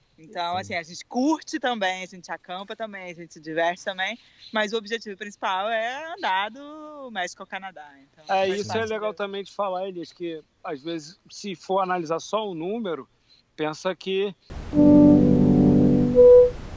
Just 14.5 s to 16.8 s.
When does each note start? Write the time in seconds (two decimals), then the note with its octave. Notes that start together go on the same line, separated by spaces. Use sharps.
14.74 G2 D3 F#3 B3 D4
16.16 B4